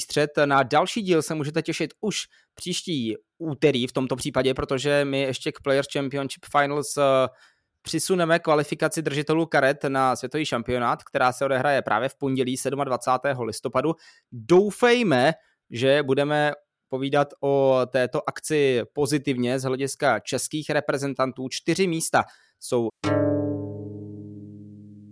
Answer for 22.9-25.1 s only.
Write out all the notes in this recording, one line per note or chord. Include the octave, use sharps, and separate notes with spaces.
G#2 D3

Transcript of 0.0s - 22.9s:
střed. Na další díl se můžete těšit už příští úterý v tomto případě, protože my ještě k Players Championship Finals eh, přisuneme kvalifikaci držitelů karet na světový šampionát, která se odehraje právě v pondělí 27. listopadu. Doufejme, že budeme povídat o této akci pozitivně z hlediska českých reprezentantů. Čtyři místa jsou